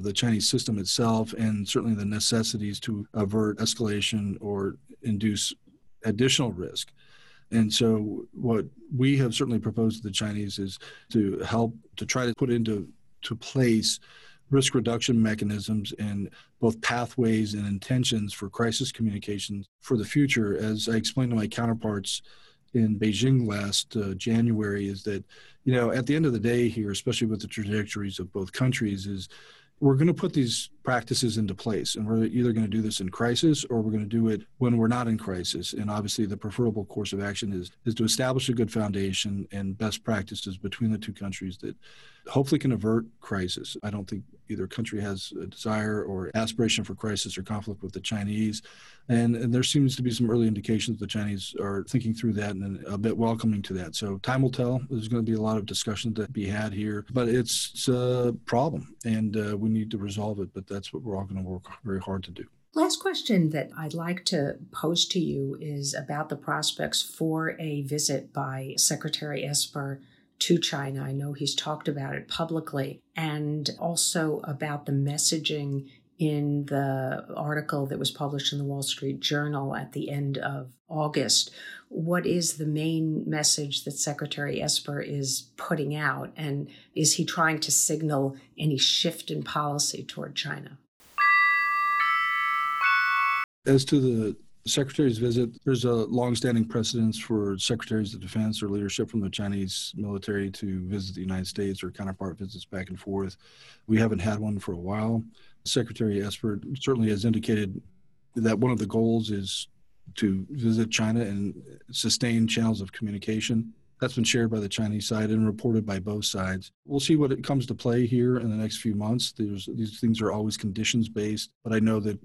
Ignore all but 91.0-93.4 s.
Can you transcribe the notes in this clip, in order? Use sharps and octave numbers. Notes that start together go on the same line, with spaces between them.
D6 G#6 B6
E6 A6 C#7
C#6 F#6 C#7 E7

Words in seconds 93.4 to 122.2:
As to the Secretary's visit, there's a longstanding precedence for secretaries of defense or leadership from the Chinese military to visit the United States or counterpart visits back and forth. We haven't had one for a while. Secretary Esper certainly has indicated that one of the goals is to visit China and sustain channels of communication. That's been shared by the Chinese side and reported by both sides. We'll see what it comes to play here in the next few months. There's, these things are always conditions based, but I know that